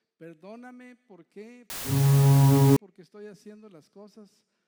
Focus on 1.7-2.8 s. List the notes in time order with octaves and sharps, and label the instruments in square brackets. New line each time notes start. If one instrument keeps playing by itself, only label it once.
[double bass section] C#3